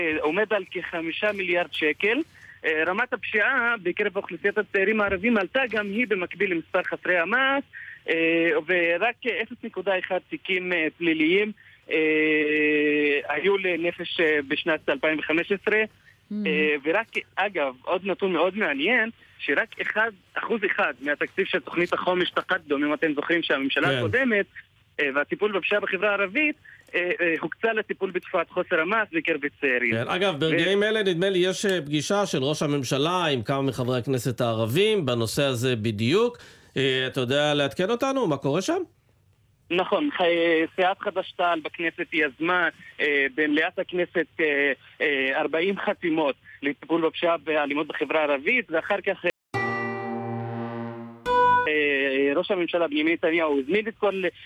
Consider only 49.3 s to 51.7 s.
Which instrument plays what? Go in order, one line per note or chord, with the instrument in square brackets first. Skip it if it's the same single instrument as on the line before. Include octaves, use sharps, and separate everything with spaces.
[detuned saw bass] A#2 [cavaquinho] G4
[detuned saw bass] G#1 [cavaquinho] B4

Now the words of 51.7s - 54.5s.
אה, ראש הממשלה בנימין נתניהו הזמין את כל